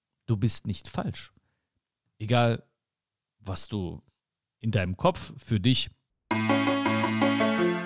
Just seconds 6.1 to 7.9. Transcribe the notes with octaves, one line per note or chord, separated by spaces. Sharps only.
A2
C#4
C#4
A2
A2
C#4
A3
F3